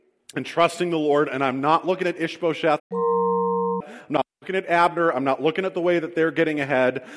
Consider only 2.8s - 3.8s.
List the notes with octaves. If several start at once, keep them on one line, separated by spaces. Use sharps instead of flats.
F#3 A#4 A#5 C6